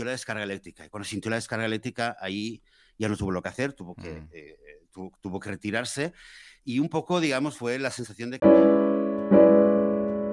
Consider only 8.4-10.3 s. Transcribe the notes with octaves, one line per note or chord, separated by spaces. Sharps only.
G#3 C#4 E4 B4 D5
G#3 C#4 E4 B4 D5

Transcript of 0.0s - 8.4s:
la descarga eléctrica. Y cuando sintió la descarga eléctrica, ahí ya no tuvo lo que hacer, tuvo que, mm. eh, tuvo, que retirarse. Y un poco, digamos, fue la sensación de